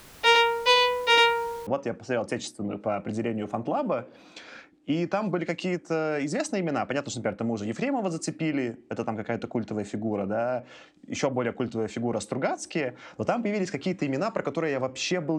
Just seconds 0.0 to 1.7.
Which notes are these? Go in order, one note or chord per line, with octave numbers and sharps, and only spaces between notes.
A#4
B4
A#4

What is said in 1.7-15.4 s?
Вот я посмотрел отечественную по определению фантлаба, и там были какие-то известные имена. Понятно, что, например, там мы уже Ефремова зацепили, это там какая-то культовая фигура, да, еще более культовая фигура Стругацкие, но там появились какие-то имена, про которые я вообще был